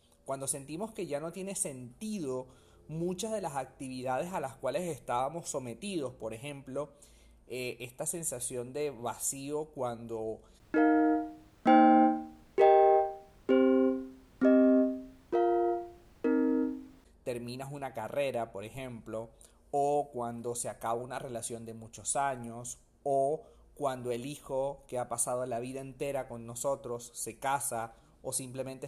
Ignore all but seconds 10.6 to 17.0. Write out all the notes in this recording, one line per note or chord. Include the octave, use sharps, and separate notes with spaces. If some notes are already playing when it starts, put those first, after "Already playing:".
D#4 A#4 F5
A#3 D#4 C5 G5
G4 A#4 D#5 G5
C4 G4 C5
C4 G4 D#5
F4 A#4 F5
C4 D#4 A#4